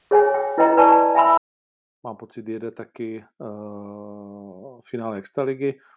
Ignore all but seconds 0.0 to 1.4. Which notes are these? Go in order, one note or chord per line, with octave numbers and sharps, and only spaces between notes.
G#4 C#5 G5 G#5
G5
E4 B4 D#5 G5 A#5
B4 D5 G#5 A5 C#6
E5 G5 G#5 B5 C6 E6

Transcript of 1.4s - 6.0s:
mám pocit, jede taky uh, finále Extraligy,